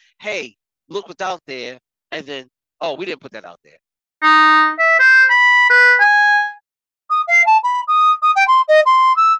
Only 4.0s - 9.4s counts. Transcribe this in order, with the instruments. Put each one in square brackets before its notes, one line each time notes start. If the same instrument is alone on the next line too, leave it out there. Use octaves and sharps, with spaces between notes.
[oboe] D#4
E5
C5
B5
B4
G#5
[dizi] D#6
F5
A5
B5
D#6
D#6
G5
C6
D#5
C6
E6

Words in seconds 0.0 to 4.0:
"Hey, look what's out there," and then, "Oh, we didn't put that out there."